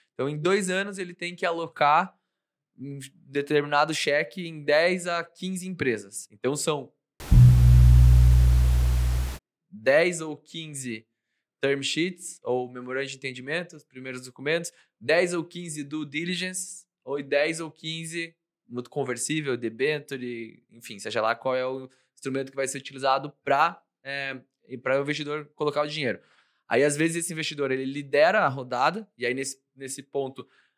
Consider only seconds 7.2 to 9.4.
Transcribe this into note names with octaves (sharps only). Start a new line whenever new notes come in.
B1 B2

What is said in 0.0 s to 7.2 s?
Então, em dois anos, ele tem que alocar um determinado cheque em 10 a 15 empresas. Então, são